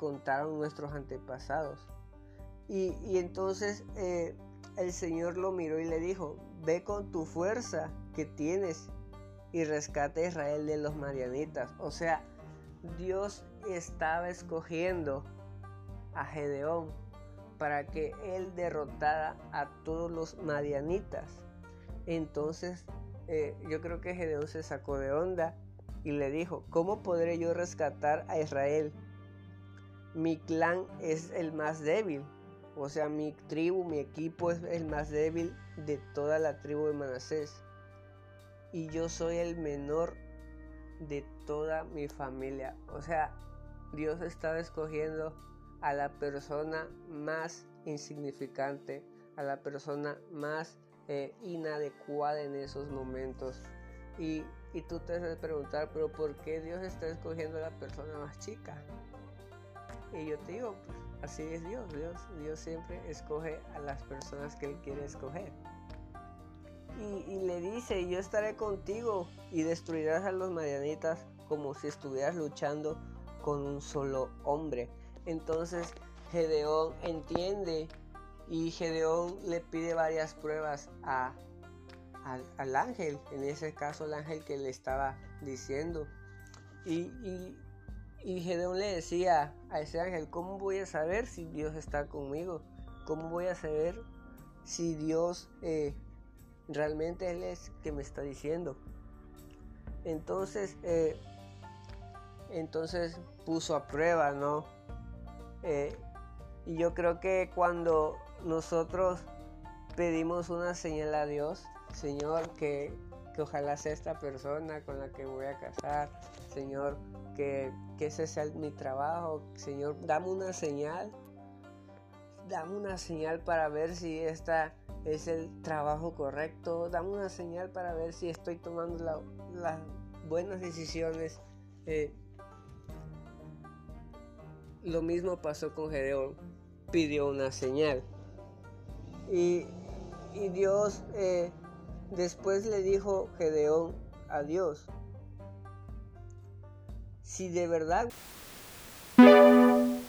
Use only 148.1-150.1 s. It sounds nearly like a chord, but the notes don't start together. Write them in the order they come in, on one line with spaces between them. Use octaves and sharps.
B3 G#4 D5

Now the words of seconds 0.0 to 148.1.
contaron nuestros antepasados? Y, y entonces eh, el Señor lo miró y le dijo, ve con tu fuerza que tienes y rescate a Israel de los marianitas. O sea, Dios estaba escogiendo a Gedeón para que él derrotara a todos los madianitas. Entonces eh, yo creo que Gedeón se sacó de onda y le dijo, ¿cómo podré yo rescatar a Israel? Mi clan es el más débil, o sea, mi tribu, mi equipo es el más débil de toda la tribu de Manasés. Y yo soy el menor de toda mi familia. O sea, Dios estaba escogiendo a la persona más insignificante, a la persona más eh, inadecuada en esos momentos. Y, y tú te debes preguntar, pero ¿por qué Dios está escogiendo a la persona más chica? Y yo te digo, pues así es Dios. Dios, siempre escoge a las personas que Él quiere escoger. Y, le dice, yo estaré contigo y destruirás a los marianitas como si estuvieras luchando con un solo hombre. Entonces Gedeón entiende y Gedeón le pide varias pruebas a, al, ángel, en ese caso el ángel que le estaba diciendo. Y, Gedeón le decía a ese ángel, ¿cómo voy a saber si Dios está conmigo? ¿Cómo voy a saber si Dios eh, realmente Él es que me está diciendo? Entonces, eh, entonces puso a prueba, ¿no? Eh, y yo creo que cuando nosotros pedimos una señal a Dios, Señor, que, ojalá sea esta persona con la que voy a casar, Señor, que, ese sea mi trabajo, Señor, dame una señal, dame una señal para ver si esta es el trabajo correcto, dame una señal para ver si estoy tomando las buenas decisiones. Eh, lo mismo pasó con Gedeón, pidió una señal. Y, Dios eh, después le dijo Gedeón a Dios, si de verdad